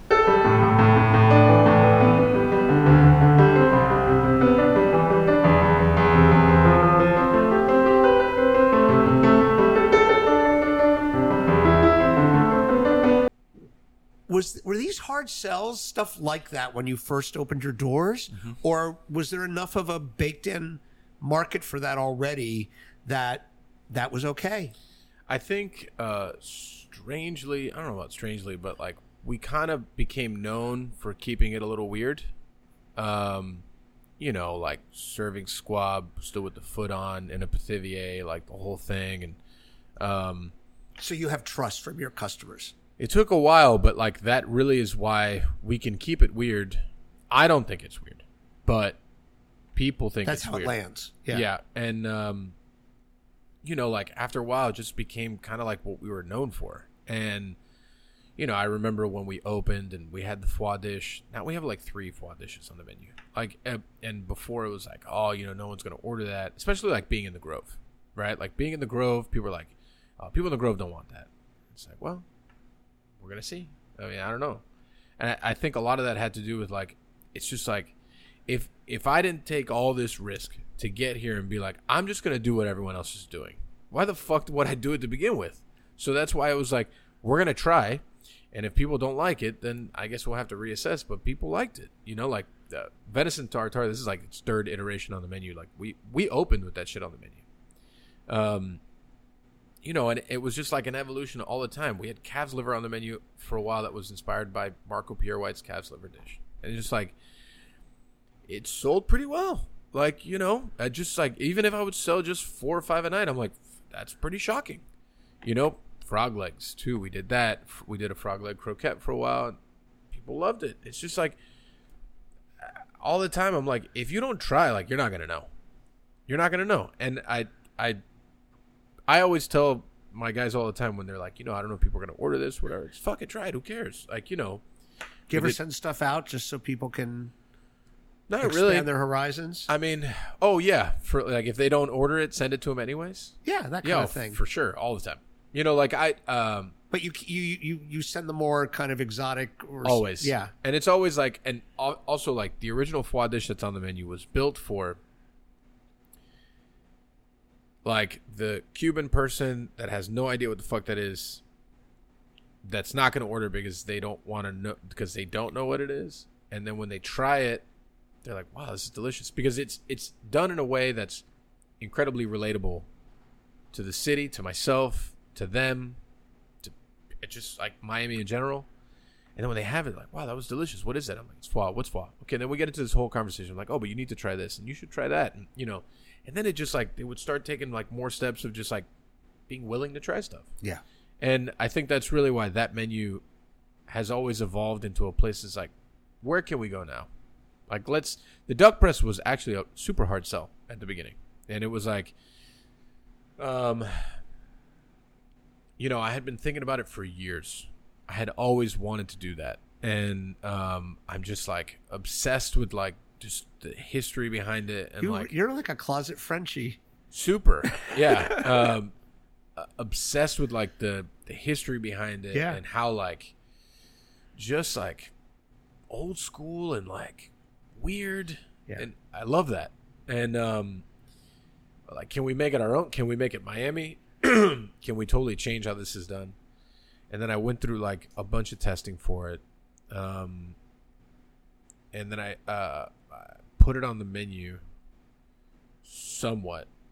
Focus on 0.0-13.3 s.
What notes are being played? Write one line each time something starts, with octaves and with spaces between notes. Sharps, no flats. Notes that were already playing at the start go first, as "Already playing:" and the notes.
A4
G3
A2
A2
A2
A2
A2
D4
E3
A2
E3
B3
B3
G3
G3
D3
D2
D2
D3
G3
C4
C2
G3
C3
C3
B3
D4
G3
E3
G3
D4
E2
E2
E2
E2
C3
E2
C4
F3
F3
F3
C4
A3
G4
C4
G4
B4
B4
C4
C4
A3
C3
C3
A3
A3
G3
A4
A4
A4
D4
D4
D4
D4
D4
C3
G3
E2
E4
E4
C4
D3
A3
C4
B3
D4
B3